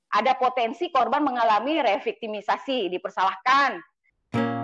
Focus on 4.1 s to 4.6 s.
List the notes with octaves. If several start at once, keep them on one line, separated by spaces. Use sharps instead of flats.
A#2 A#3 C#4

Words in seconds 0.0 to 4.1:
ada potensi korban mengalami reviktimisasi, dipersalahkan.